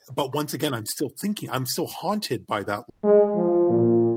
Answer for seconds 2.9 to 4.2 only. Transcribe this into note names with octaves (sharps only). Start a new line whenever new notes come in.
G#3
F3
A#2